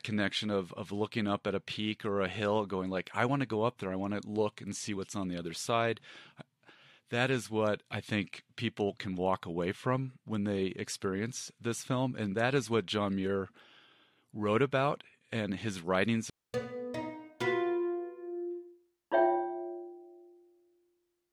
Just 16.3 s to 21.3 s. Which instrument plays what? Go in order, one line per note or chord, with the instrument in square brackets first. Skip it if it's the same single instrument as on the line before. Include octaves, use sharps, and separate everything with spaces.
[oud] B3
D#4
F4 F#4 B4
[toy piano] D#4 F4 C#5 E5 G5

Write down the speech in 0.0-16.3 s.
connection of of looking up at a peak or a hill, going like, I want to go up there, I want to look and see what's on the other side. That is what I think people can walk away from when they experience this film, and that is what John Muir wrote about and his writings